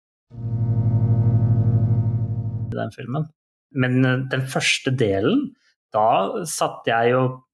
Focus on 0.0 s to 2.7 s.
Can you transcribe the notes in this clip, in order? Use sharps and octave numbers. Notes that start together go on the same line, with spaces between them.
G#1 A#2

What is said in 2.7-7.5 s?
i den filmen. Men eh, den første delen, da satt jeg og